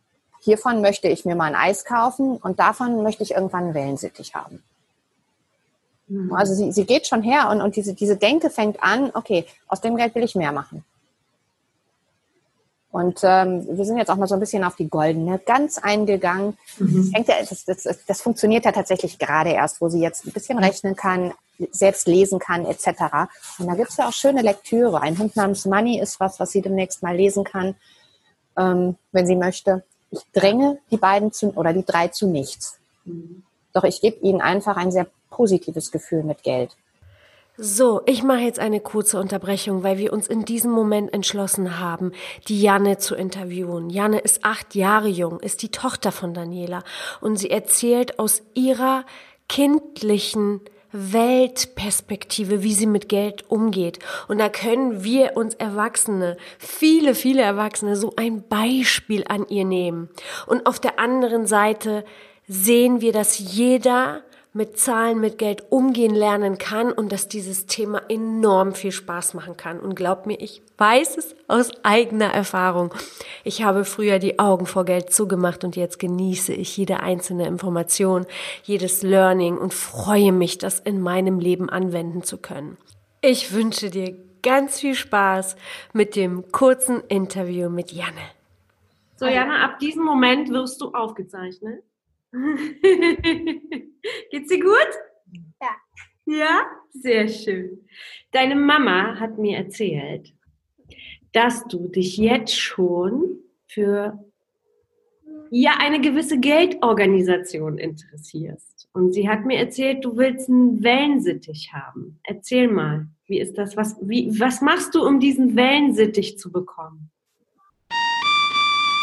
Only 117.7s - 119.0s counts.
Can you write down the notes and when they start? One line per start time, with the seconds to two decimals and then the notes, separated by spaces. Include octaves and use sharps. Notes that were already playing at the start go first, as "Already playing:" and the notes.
117.92 A#5
118.23 D6
118.53 D6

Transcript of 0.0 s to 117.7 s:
hiervon möchte ich mir mal ein Eis kaufen und davon möchte ich irgendwann einen Wellensittich haben. Mhm. Also sie, sie geht schon her und, und diese, diese Denke fängt an, okay, aus dem Geld will ich mehr machen. Und ähm, wir sind jetzt auch mal so ein bisschen auf die goldene ganz eingegangen. Mhm. Das, das, das, das, funktioniert ja tatsächlich gerade erst, wo sie jetzt ein bisschen rechnen kann, selbst lesen kann, etc. Und da gibt es ja auch schöne Lektüre. Ein Hund namens Money ist was, was sie demnächst mal lesen kann, ähm, wenn sie möchte. Ich dränge die beiden zu oder die drei zu nichts. Doch ich gebe ihnen einfach ein sehr positives Gefühl mit Geld. So, ich mache jetzt eine kurze Unterbrechung, weil wir uns in diesem Moment entschlossen haben, die Janne zu interviewen. Janne ist acht Jahre jung, ist die Tochter von Daniela und sie erzählt aus ihrer kindlichen Weltperspektive, wie sie mit Geld umgeht. Und da können wir uns Erwachsene, viele, viele Erwachsene, so ein Beispiel an ihr nehmen. Und auf der anderen Seite sehen wir, dass jeder mit Zahlen, mit Geld umgehen lernen kann und dass dieses Thema enorm viel Spaß machen kann. Und glaub mir, ich weiß es aus eigener Erfahrung. Ich habe früher die Augen vor Geld zugemacht und jetzt genieße ich jede einzelne Information, jedes Learning und freue mich, das in meinem Leben anwenden zu können. Ich wünsche dir ganz viel Spaß mit dem kurzen Interview mit Janne. So, Janne, ab diesem Moment wirst du aufgezeichnet. Geht's dir gut? Ja. Ja? Sehr schön. Deine Mama hat mir erzählt, dass du dich jetzt schon für ja eine gewisse Geldorganisation interessierst. Und sie hat mir erzählt, du willst einen Wellensittich haben. Erzähl mal, wie ist das? Was, wie, was machst du, um diesen Wellensittich zu bekommen?